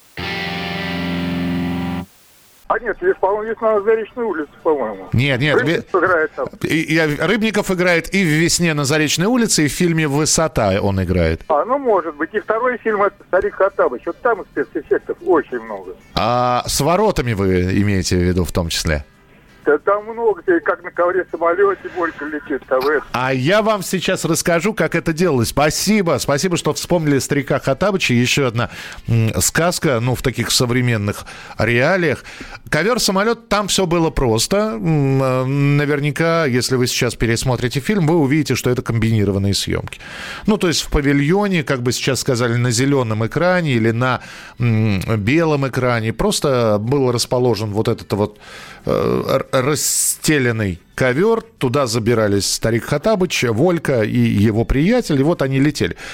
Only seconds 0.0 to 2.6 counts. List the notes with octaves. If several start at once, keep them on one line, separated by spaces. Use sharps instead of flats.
F2 G3